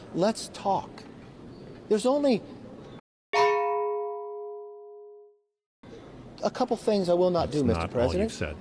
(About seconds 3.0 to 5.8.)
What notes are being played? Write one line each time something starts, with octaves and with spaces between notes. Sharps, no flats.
G#4 F5 A#5 B5 C#7